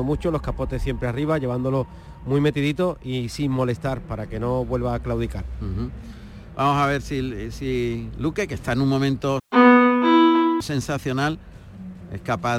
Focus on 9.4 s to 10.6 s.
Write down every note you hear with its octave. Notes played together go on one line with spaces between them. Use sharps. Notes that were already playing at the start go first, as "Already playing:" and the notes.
B3
E4